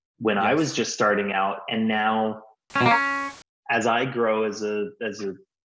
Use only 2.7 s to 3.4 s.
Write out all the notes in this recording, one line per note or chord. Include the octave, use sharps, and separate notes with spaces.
C#4
B2
A#3
C#4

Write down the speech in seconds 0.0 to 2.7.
when yes. I was just starting out, and now